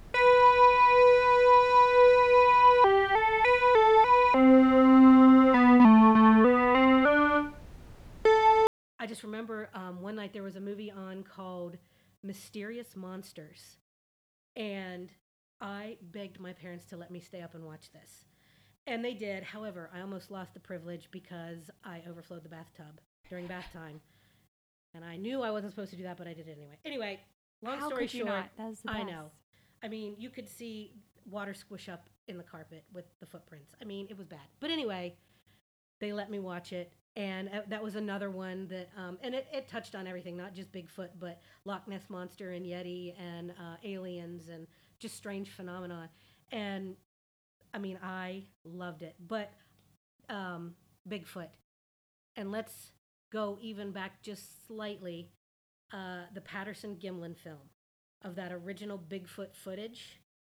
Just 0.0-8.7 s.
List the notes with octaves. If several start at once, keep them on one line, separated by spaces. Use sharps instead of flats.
B4
G4
A4
B4
A4
B4
C4
B3
B3
A3
A3
B3
C4
D4
A4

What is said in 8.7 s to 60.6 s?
I just remember um, one night there was a movie on called Mysterious Monsters. And I begged my parents to let me stay up and watch this. And they did. However, I almost lost the privilege because I overflowed the bathtub during bath time. And I knew I wasn't supposed to do that, but I did it anyway. Anyway, long How story short, not? That was the I know. I mean, you could see water squish up in the carpet with the footprints. I mean, it was bad. But anyway, they let me watch it. And uh, that was another one that, um, and it, it touched on everything, not just Bigfoot, but Loch Ness Monster and Yeti and uh, aliens and just strange phenomena. And I mean, I loved it. But um, Bigfoot. And let's go even back just slightly uh, the Patterson Gimlin film of that original Bigfoot footage.